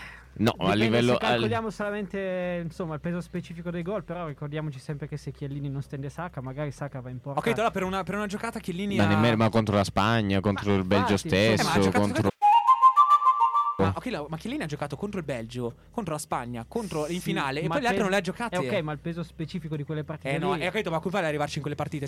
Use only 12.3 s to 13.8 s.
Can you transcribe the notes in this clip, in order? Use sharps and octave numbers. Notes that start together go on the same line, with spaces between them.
G#5
A#5
C6
C6
D6
D6
C6
A#5
D6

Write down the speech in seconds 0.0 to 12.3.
No, a Dipende livello... se al- calcoliamo solamente insomma il peso specifico dei gol, però ricordiamoci sempre che se Chiellini non stende Saka, magari Saka va in porta. Ok, allora per una, per una giocata Chiellini Ma, ha... nemmeno- ma contro la Spagna, contro il Belgio infatti, Eh, stesso, ma, ha giocato, contro...